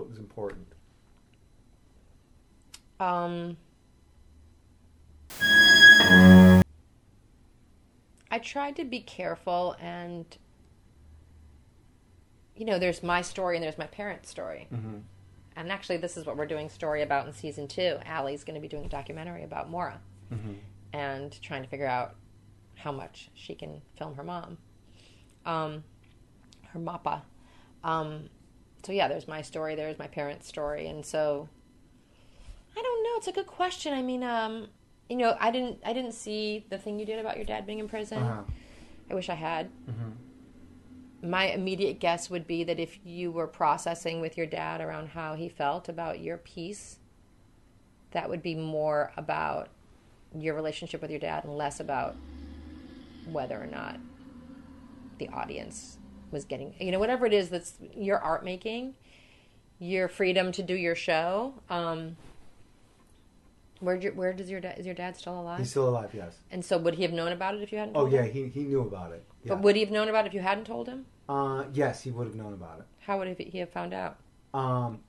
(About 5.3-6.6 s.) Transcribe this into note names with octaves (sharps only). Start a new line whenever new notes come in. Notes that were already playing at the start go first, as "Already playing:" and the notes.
G#6
F#2